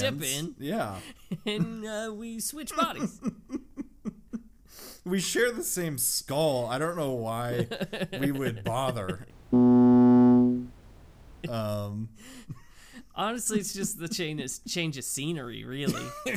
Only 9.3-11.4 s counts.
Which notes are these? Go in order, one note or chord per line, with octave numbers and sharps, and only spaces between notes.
B2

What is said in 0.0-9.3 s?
step in Yeah. and uh, we switch bodies. we share the same skull. I don't know why we would bother.